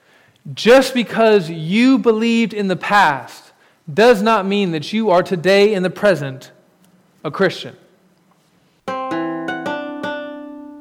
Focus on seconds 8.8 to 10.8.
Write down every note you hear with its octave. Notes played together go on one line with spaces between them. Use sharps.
C4
E3
F#5
D4
D4